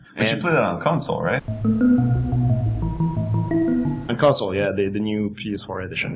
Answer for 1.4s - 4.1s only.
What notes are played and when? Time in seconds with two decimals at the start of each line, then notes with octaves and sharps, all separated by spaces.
1.48 A2
1.65 A3
1.81 B3
1.98 B2
2.15 B1
2.32 B2
2.50 A2
2.66 A1
2.82 E3
3.00 E3
3.17 A2
3.34 E3
3.51 E4
3.68 B3
3.85 D3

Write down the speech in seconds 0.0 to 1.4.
But you And- play that on console, right?